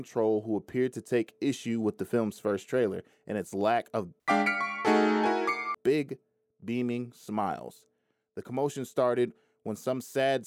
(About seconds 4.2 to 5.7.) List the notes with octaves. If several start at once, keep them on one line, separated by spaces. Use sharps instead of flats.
G#3 D4 F5 G5 D6 B6
F6 B6 C#7 D7
C#6
A3 D#4 F#4 G#4 A4
E4 F#4 A#4 G#5
D6 C7 C#7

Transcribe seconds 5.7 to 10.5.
big, beaming smiles. The commotion started when some sad